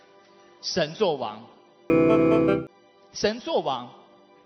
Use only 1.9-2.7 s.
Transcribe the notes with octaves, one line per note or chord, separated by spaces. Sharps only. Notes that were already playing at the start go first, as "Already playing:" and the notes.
Already playing: D2 C3 E3
A3
A3
G3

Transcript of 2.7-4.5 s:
神做王。